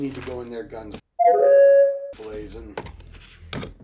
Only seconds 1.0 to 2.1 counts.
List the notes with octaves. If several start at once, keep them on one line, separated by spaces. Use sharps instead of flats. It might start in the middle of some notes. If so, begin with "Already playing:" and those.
F5
B4
G#4
C#5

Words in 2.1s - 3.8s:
blazing.